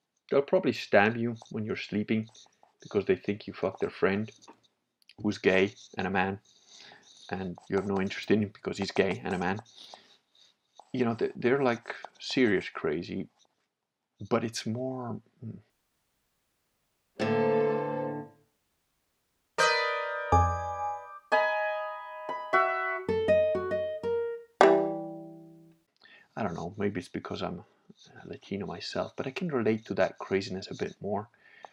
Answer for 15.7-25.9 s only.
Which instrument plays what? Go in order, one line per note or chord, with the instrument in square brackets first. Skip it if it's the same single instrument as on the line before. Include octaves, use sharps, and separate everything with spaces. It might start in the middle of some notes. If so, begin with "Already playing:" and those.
[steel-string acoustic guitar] A2 D3 [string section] A#3 A4 [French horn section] B4 C5
[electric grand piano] A#4 D#6 G6 [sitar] B4 D5 D#5
[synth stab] F2 [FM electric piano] G#5 [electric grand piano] D6
[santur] D#5 G#5 A#5 B5
B5
F#4 E5
[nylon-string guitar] A4
D#5
F#4
D#5
A#4
[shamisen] E3 G3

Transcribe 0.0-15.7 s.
They'll probably stab you when you're sleeping because they think you fucked their friend who's gay and a man and you have no interest in him because he's gay and a man. You know, they're like serious crazy, but it's more,